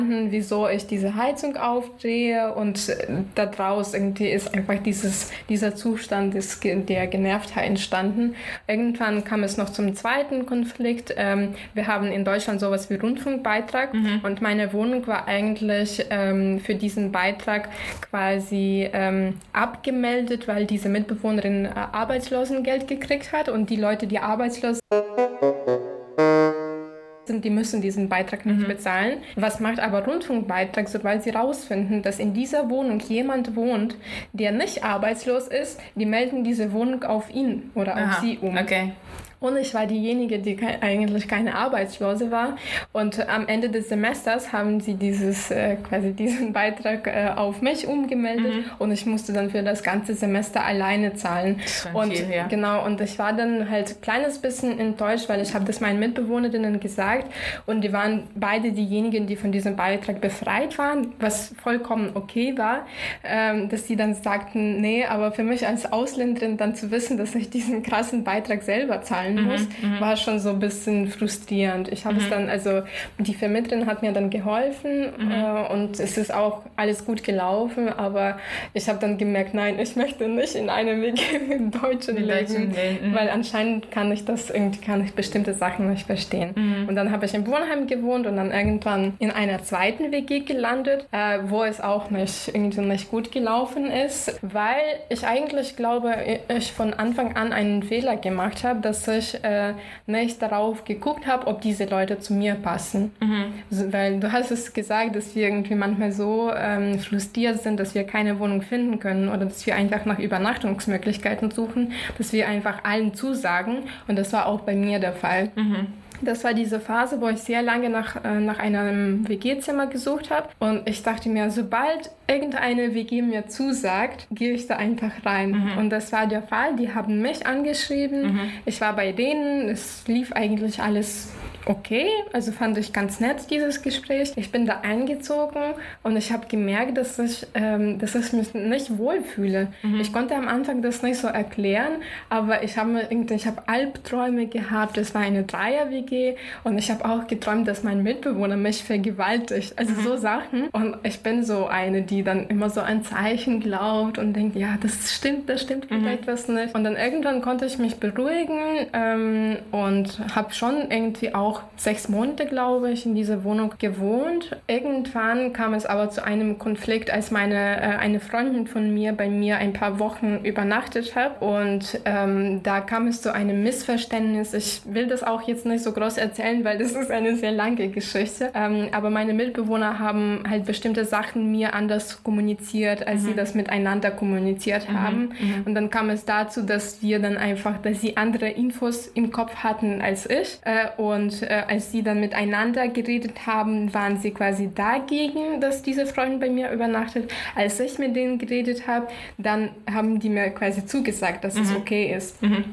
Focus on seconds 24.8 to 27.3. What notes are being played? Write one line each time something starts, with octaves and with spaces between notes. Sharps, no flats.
G#3
B3
C#3
B2
D#3